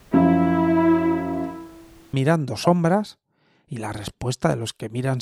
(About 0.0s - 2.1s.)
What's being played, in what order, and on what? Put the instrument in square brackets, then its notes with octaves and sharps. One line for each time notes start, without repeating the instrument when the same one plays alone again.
[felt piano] F#2 F3 [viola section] E4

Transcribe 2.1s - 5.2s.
mirando sombras y la respuesta de los que miran